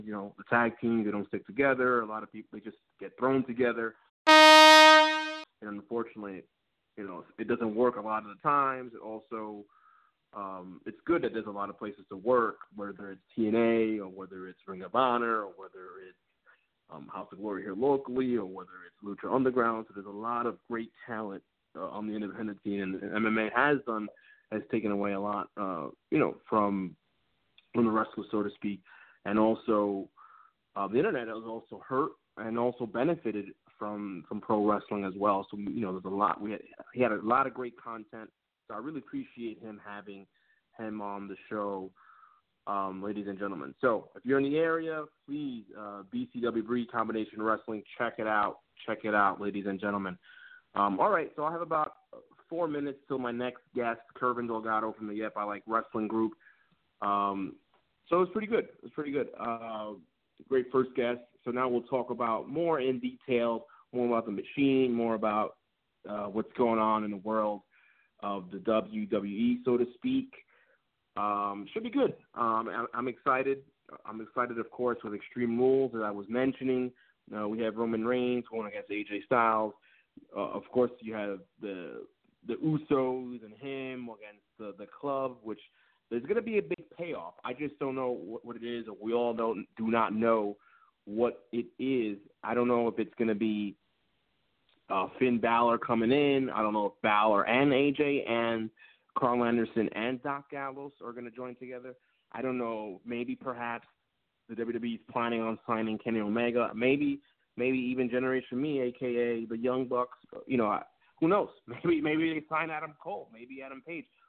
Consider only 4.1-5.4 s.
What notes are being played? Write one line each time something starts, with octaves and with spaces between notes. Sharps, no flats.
D#4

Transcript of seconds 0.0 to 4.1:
You know, the tag teams they don't stick together. A lot of people they just get thrown together,